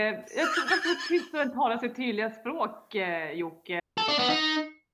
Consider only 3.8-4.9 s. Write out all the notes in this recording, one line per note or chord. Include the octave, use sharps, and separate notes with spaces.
A4
D4
B3
D#4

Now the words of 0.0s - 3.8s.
jag tror att tystnaden talar sitt tydliga språk, eh, Jocke.